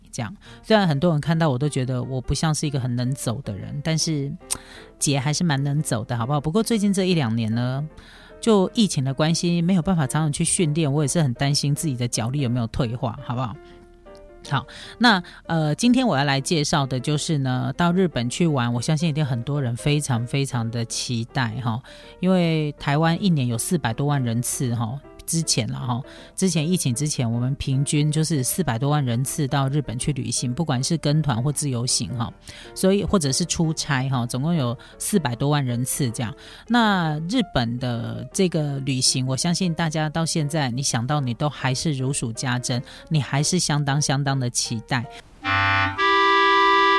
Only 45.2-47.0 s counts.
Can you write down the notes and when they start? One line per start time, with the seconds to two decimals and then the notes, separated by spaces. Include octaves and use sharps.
45.43 G2 C4
45.97 E4 G4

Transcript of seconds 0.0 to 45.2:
这样虽然很多人看到我都觉得我不像是一个很能走的人，但是姐还是蛮能走的，好不好？不过最近这一两年呢，就疫情的关系，没有办法常常去训练，我也是很担心自己的脚力有没有退化，好不好？好，那呃，今天我要来介绍的就是呢，到日本去玩，我相信一定很多人非常非常的期待哈，因为台湾一年有四百多万人次哈。之前了哈，之前疫情之前，我们平均就是四百多万人次到日本去旅行，不管是跟团或自由行哈，所以或者是出差哈，总共有四百多万人次这样。那日本的这个旅行，我相信大家到现在你想到你都还是如数家珍，你还是相当相当的期待。